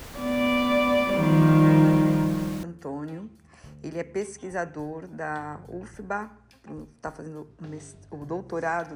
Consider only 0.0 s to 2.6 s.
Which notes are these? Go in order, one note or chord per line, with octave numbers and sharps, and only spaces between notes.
B3 D5
D#3 F3 G3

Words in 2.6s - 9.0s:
Antônio. Ele é pesquisador da UFBA, está fazendo o doutorado